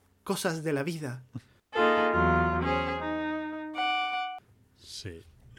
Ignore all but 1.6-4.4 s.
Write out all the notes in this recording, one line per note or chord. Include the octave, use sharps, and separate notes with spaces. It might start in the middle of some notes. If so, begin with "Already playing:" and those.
A#3 D#4 F4 G#4 A4
E2 F#3 F4
C#4 G#4 C5
D#4
F#5 D6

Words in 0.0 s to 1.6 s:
cosas de la vida.